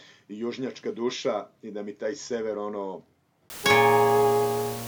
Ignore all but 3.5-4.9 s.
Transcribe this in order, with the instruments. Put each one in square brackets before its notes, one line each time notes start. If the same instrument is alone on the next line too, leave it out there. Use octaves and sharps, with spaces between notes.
[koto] A#2 C#5 [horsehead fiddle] G#4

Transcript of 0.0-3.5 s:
južnjačka duša i da mi taj sever ono